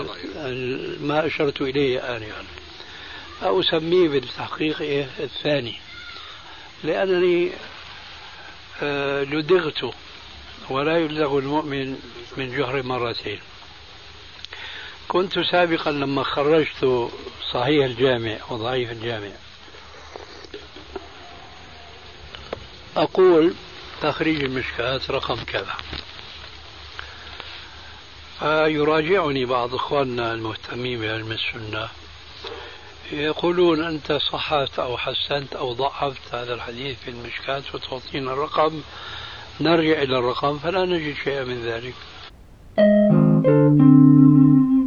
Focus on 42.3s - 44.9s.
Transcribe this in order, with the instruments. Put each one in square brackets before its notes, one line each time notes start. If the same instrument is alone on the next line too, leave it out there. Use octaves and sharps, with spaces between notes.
[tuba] G#3 [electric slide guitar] D#5 E5
[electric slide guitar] D#3 F3 C4
[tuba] D3 [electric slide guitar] A4 C5
[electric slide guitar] C4